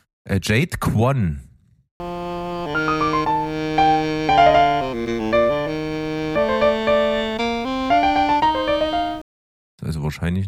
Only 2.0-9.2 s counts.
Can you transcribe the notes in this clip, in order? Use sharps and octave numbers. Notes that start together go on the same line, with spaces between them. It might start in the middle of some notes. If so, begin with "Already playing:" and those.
Already playing: F3
D3
D#3 F6
D#6
D6
C6
D#3 A5
G5
D3 G5
F5
D#5
F5
C3
A#2
A#2
A2
A#2 D5
D3
D#3
A3 D5
C5
D5
D5
A#3
C4
D4 F5
G5
G5
A5
D#4 A#5
C5
D5
D#5
F5